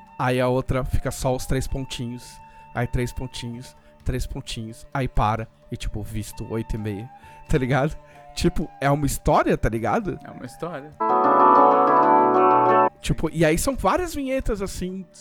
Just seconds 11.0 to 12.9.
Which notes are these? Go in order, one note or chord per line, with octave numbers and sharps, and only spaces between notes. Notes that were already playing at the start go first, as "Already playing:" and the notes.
Already playing: A3 E4
F#3 B3
C#3 D4
F#3 B3 D4
D3 C#4
A3 D4
D3 E4
D4
A3 E4
B2
F#3 A3
B2
F#3 A3 A4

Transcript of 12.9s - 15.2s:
Tipo, e aí são várias vinhetas assim,